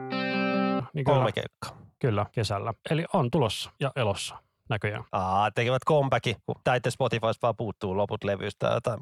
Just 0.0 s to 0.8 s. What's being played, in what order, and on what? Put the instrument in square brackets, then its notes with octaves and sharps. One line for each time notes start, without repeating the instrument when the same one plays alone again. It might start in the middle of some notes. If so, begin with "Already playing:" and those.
Already playing: [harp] C3
[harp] G3 [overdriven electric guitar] C4
[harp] G3
G3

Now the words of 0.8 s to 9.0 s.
Ke- niin kolme keikkaa. Kyllä, kesällä. Eli on tulossa ja elossa näköjään. Aa, tekevät comebackin, kun täitä Spotifysta vaan puuttuu loput levyistä tai jotain.